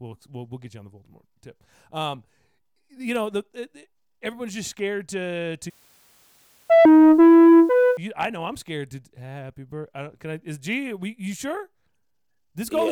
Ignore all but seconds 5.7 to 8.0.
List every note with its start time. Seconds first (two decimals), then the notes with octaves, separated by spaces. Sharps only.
6.70 E5
6.85 D#4
7.18 E4
7.69 B4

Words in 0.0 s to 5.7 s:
We'll we'll, we'll get you on the Voldemort tip. Um, you know the. it- Everyone's just scared to to.